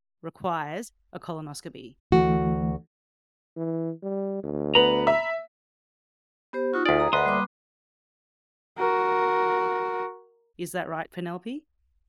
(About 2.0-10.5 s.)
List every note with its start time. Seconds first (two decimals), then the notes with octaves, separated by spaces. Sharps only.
2.12 D2 E3 A3 F#4
3.56 E3
4.03 G3
4.43 D2
4.75 B3 A#5 B5
5.07 E5
6.53 B3 G4 C5
6.74 D#4 F4 F#4
6.86 D2 G#4 D5
6.97 A#5 D#6
7.13 D2 B4 D#5 F#5 C6 D#6
7.26 G3 A#3 D6
8.78 F#4 A#4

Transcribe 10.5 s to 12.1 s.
Is that right, Penelope?